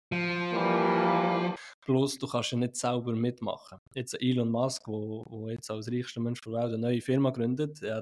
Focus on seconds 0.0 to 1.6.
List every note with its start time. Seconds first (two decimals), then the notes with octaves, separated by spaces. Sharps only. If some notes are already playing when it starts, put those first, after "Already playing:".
0.12 F3
0.52 E3 G3 A#3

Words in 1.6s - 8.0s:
Bloß du kannst ja nicht selber mitmachen. Jetzt Elon Musk, wo jetzt als reichster Mensch der Welt eine neue Firma gründet, ja,